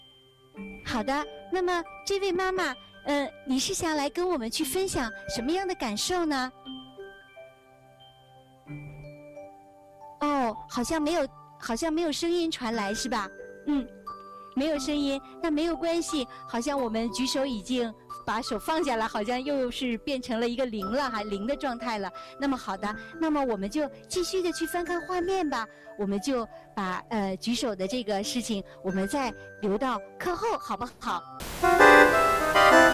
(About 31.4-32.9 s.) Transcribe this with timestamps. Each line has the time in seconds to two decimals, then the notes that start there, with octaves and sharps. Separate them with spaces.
31.63 F4 F#4
31.79 D4 G4 G#4 B4 C5 A5
32.13 E5
32.40 D#4
32.55 G4 D5 D#5 F5 B5 C6
32.71 C4 E4 A5 F#6